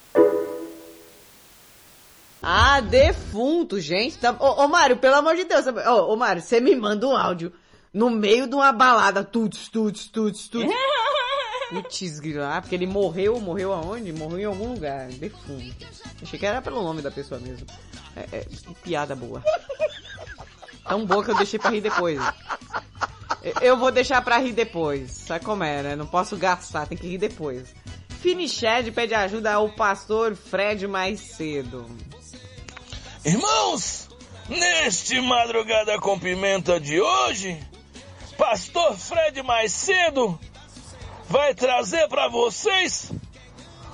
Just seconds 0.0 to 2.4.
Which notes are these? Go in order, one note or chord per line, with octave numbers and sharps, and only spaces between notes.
E4 G#4 B4 D5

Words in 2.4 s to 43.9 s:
Ah, defunto, gente. Tá... Ô, ô Mário, pelo amor de Deus. Ô, ô Mário, você me manda um áudio no meio de uma balada. Tuts, tuts, tuts, tuts. Putz. Ah, porque ele morreu, morreu aonde? Morreu em algum lugar. Defunto. Achei que era pelo nome da pessoa mesmo. É, é, piada boa. Tão boa que eu deixei pra rir depois. Eu vou deixar pra rir depois. Sabe como é, né? Não posso gastar, tem que rir depois. Finiched pede ajuda ao pastor Fred mais cedo. Irmãos, neste Madrugada com Pimenta de hoje, Pastor Fred mais cedo vai trazer para vocês